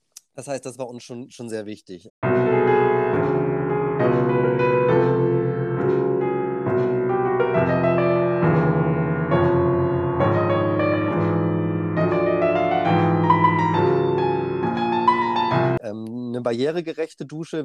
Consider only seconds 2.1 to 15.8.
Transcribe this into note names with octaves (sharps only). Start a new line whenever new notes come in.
C2 B2 F#3
A4
G#4
G#4
E1 D2 C#3
G#4
C#2 B2 F#3 D#5
B4
A#4
B4
B4
C#2 C3 F3 A4
C#2 C#3 F#3
G#4
C2 B2 F#3
G4
F#4
A#4
F1 F2 C3 F3 E5
D#5
E5
D5
F1 D#2 C#3 E3
F#1 F2 C3 F3 C#5
A#1 G#2 D#3 C#5
D#5
C#5
D5
D5
A#1 G#2 E3
D2 D3 F3 D#5
D5
D#5
E5
F5
F#5
A#1 G#2 E3 G5
A#5
B5
B5
A#5
C#2 C#3 F#3 A5
G#5
A#1 A#2 F3 G#5
G#5
A5
B5
A#5
A5
C2 C3 F3 G#5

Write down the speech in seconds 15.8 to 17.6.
Ähm, eine barrieregerechte Dusche.